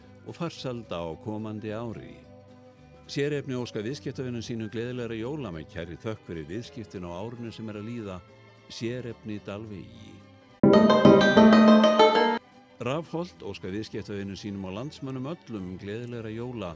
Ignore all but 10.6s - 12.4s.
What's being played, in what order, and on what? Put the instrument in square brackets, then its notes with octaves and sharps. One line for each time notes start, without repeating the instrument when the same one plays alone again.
[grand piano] G3
[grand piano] A3 [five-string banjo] D#5
[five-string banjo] C5
[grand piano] G3 [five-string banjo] D#5
[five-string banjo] G4
[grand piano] A3 [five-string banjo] D#5
[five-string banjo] D#5
C5
D#5
A4
A#3